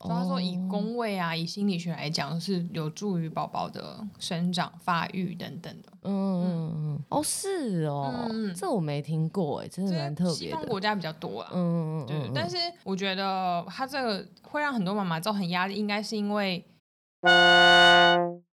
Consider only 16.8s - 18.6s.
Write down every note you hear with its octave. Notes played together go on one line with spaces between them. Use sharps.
F3 F#5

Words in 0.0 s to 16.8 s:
所以他说，以宫位啊，以心理学来讲，是有助于宝宝的生长发育等等的。嗯嗯嗯，哦，是哦，嗯，这我没听过，哎，真的蛮特别的。西方国家比较多啊。嗯嗯嗯，对。但是我觉得他这个会让很多妈妈造成压力，应该是因为